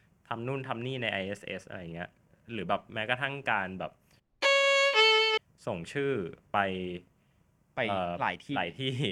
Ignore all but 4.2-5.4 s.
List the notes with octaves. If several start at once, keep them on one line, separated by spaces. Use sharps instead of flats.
C#5
A4